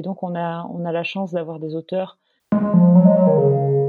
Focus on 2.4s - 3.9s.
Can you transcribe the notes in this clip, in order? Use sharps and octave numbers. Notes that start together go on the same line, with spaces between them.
G#3
F3
F#3
G#3
F#3
D#3
C#3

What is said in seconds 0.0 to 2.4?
et, donc on a on a la chance d'avoir des auteurs